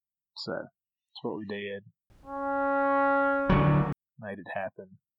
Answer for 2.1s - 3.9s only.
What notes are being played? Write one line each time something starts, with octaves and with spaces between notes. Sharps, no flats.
C#4
D3 F#3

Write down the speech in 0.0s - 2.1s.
So that's what we did.